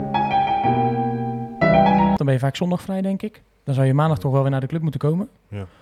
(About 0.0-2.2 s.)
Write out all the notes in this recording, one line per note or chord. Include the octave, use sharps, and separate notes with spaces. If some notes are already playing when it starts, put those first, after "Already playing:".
Already playing: C#3 G#3 C#4 G4
G#5
G5
G5
B2 A#3 E4 G4 G5
C#2 C#3 E3 G3 E5
G5
G#5
A#5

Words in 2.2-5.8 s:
Dan ben je vaak zondag vrij, denk ik. Dan zou je maandag toch wel weer naar de club moeten komen. Ja.